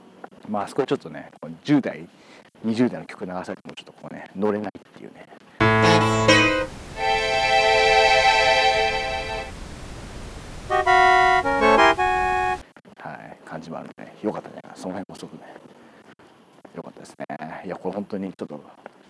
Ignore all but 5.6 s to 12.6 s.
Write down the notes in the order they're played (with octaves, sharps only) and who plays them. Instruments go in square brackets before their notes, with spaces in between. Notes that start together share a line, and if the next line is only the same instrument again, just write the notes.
[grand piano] A2
[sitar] G#2 E3 A3
E4
D#4 B4 C5
[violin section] A4 C5 E5 G5
[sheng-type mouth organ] F#4 G4 D#5
F#4 F5 B5
C#4 A#4
A3 C#4 A4 C5 C#5 C#6
E4 G4 A#4 G#5 C6
F#4 G#5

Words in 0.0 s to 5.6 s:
まあそこでちょっとね 10代 20代の曲流されてもちょっとこうね乗れないっていうね